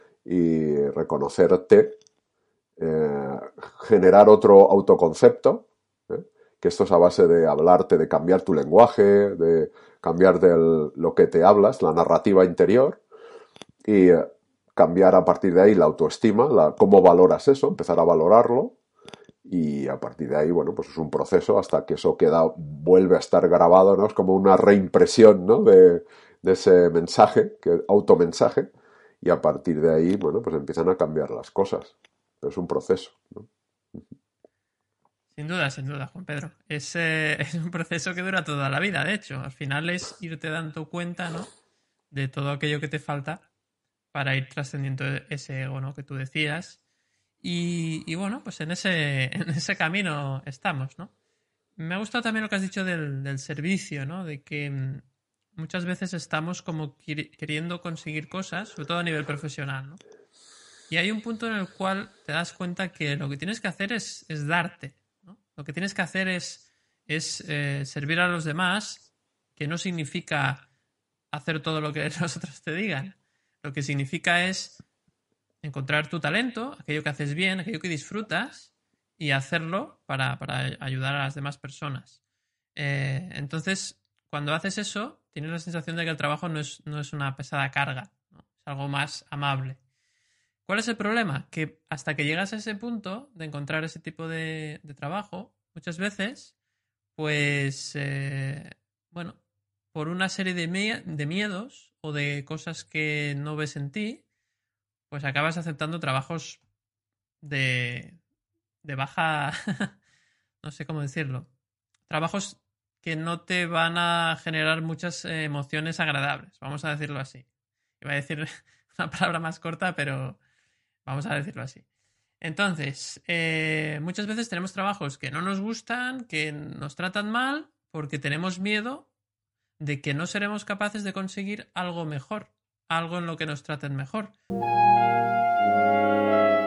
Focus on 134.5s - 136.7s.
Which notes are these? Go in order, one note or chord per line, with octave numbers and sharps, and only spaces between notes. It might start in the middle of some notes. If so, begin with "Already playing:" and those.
Already playing: A#2 G3 A#3
G#5
F5
G#2 G3 C#4
E5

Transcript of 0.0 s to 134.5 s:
y reconocerte, eh, generar otro autoconcepto, ¿eh? que esto es a base de hablarte, de cambiar tu lenguaje, de cambiar del, lo que te hablas, la narrativa interior, y cambiar a partir de ahí la autoestima, la, cómo valoras eso, empezar a valorarlo, y a partir de ahí, bueno, pues es un proceso hasta que eso queda, vuelve a estar grabado, ¿no? Es como una reimpresión, ¿no? De, ese mensaje, que automensaje, y a partir de ahí, bueno, pues empiezan a cambiar las cosas. Es un proceso, ¿no? Sin duda, sin duda, Juan Pedro. Es, es un proceso que dura toda la vida, de hecho. Al final es irte dando cuenta, ¿no? De todo aquello que te falta para ir trascendiendo ese ego, ¿no? Que tú decías y, bueno, pues en ese, en ese camino estamos, ¿no? Me ha gustado también lo que has dicho del, servicio, ¿no? De que mm, muchas veces estamos como queriendo conseguir cosas, sobre todo a nivel profesional, ¿no? Y hay un punto en el cual te das cuenta que lo que tienes que hacer es, es darte, ¿no? Lo que tienes que hacer es, es eh, servir a los demás, que no significa hacer todo lo que los otros te digan. Lo que significa es encontrar tu talento, aquello que haces bien, aquello que disfrutas y hacerlo para, ayudar a las demás personas. Eh, entonces, cuando haces eso, tienes la sensación de que el trabajo no es, no es una pesada carga, es algo más amable. ¿Cuál es el problema? Que hasta que llegas a ese punto de encontrar ese tipo de, trabajo, muchas veces, pues, eh, bueno, por una serie de, miedos o de cosas que no ves en ti, pues acabas aceptando trabajos de, de baja, no sé cómo decirlo, trabajos que no te van a generar muchas emociones agradables, vamos a decirlo así. Iba a decir una palabra más corta, pero vamos a decirlo así. Entonces, eh, muchas veces tenemos trabajos que no nos gustan, que nos tratan mal, porque tenemos miedo de que no seremos capaces de conseguir algo mejor, algo en lo que nos traten mejor